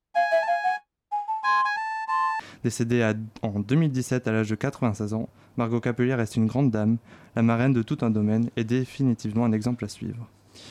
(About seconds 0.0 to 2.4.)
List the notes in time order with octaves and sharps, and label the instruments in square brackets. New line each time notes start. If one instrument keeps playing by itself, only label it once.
[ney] F5 [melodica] G#5
[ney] E5
[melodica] A5
[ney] F5 [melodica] G#5
[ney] F#5
G#5
A5
[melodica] G#5 [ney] C6
[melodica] G#5
A5
[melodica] A5 [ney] C6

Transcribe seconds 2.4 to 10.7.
Décédée en 2017 à l'âge de 96 ans, Margot Capelier reste une grande dame, la marraine de tout un domaine et définitivement un exemple à suivre.